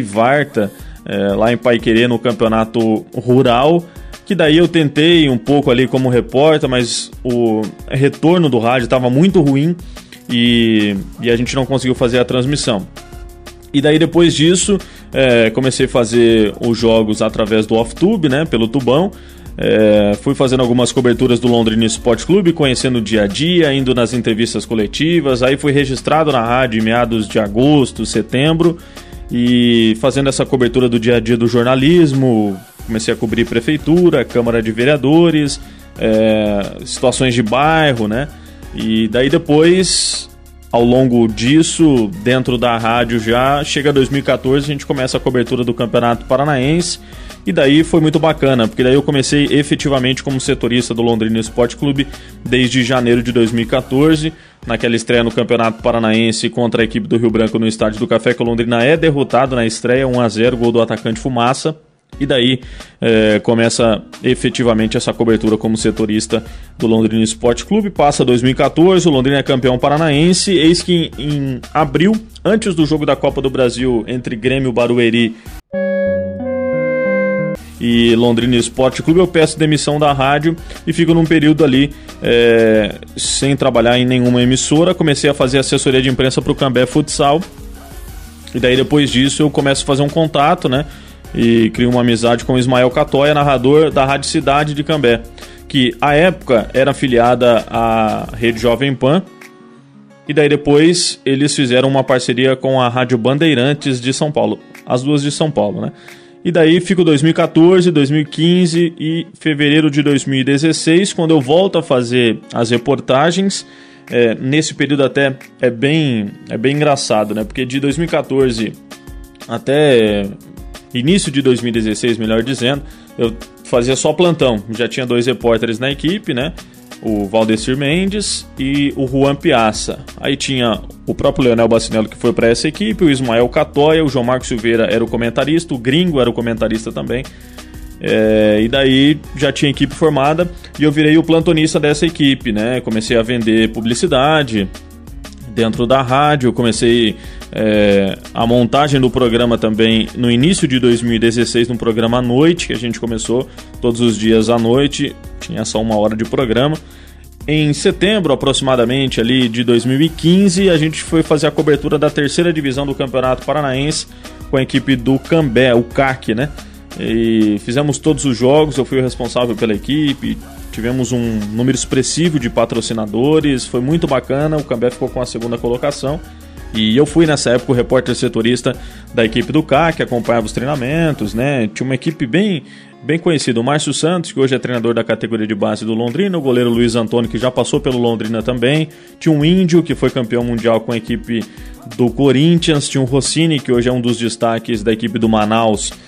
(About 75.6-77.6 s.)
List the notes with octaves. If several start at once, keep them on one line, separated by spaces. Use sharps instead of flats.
G3 C#5
F#2
B3 C5
D#3
G3
D#3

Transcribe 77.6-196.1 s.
e Londrina Esporte Clube, eu peço demissão da rádio e fico num período ali é, sem trabalhar em nenhuma emissora. Comecei a fazer assessoria de imprensa para o Cambé Futsal. E daí depois disso eu começo a fazer um contato, né? E crio uma amizade com Ismael Catoia, narrador da Rádio Cidade de Cambé, que à época era afiliada à Rede Jovem Pan. E daí depois eles fizeram uma parceria com a Rádio Bandeirantes de São Paulo, as duas de São Paulo, né? E daí fico 2014, 2015 e fevereiro de 2016, quando eu volto a fazer as reportagens. É, nesse período até é bem, é bem engraçado, né? Porque de 2014 até início de 2016, melhor dizendo, eu fazia só plantão. Já tinha dois repórteres na equipe, né? o Valdecir Mendes e o Juan Piazza. Aí tinha o próprio Leonel Bacinello que foi para essa equipe, o Ismael Catoia, o João Marcos Silveira era o comentarista, o Gringo era o comentarista também. É, e daí já tinha equipe formada e eu virei o plantonista dessa equipe, né? Comecei a vender publicidade dentro da rádio, comecei é, a montagem do programa também no início de 2016, no programa à noite, que a gente começou todos os dias à noite, tinha só uma hora de programa. Em setembro, aproximadamente, ali de 2015, a gente foi fazer a cobertura da terceira divisão do Campeonato Paranaense com a equipe do Cambé, o CAC, né? E fizemos todos os jogos, eu fui o responsável pela equipe, tivemos um número expressivo de patrocinadores, foi muito bacana, o Cambé ficou com a segunda colocação. E eu fui nessa época o repórter setorista da equipe do CAC, que acompanhava os treinamentos, né? Tinha uma equipe bem bem conhecido, o Márcio Santos, que hoje é treinador da categoria de base do Londrina, o goleiro Luiz Antônio, que já passou pelo Londrina também, tinha um Índio, que foi campeão mundial com a equipe do Corinthians, tinha um Rossini, que hoje é um dos destaques da equipe do Manaus,